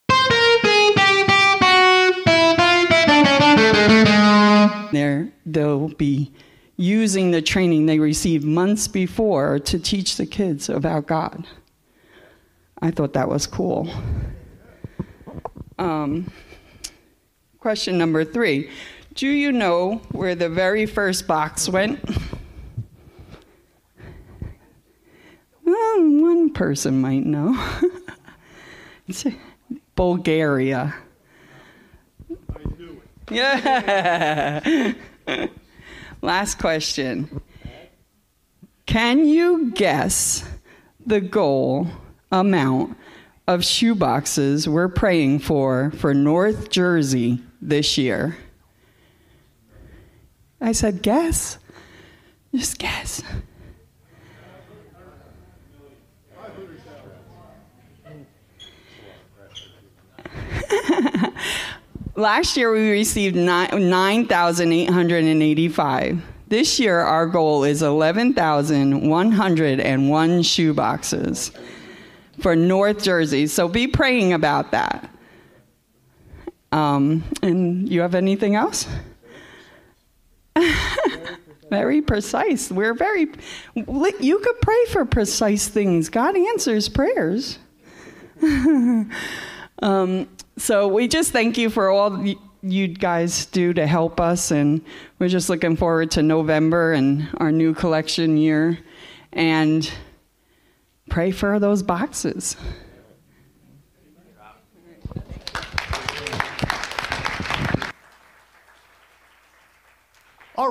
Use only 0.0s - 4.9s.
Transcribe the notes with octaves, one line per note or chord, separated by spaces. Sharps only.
C5
A#4
G#4
G4
G4
F#4
E4
F4
E4
D4
C#4
D4
A3
G#3
A3
G#3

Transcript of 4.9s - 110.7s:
they're, they'll be using the training they received months before to teach the kids about god. I thought that was cool um, question number three do you know where the very first box went well, one person might know. It's Bulgaria. Yeah. Last question. Can you guess the goal amount of shoeboxes we're praying for for North Jersey this year? I said, guess. Just guess. Last year we received 9,885. This year our goal is 11,101 shoe boxes for North Jersey. So be praying about that. Um, and you have anything else? very precise. We're very, you could pray for precise things. God answers prayers. um, so we just thank you for all you guys do to help us, and we're just looking forward to November and our new collection year, and pray for those boxes. All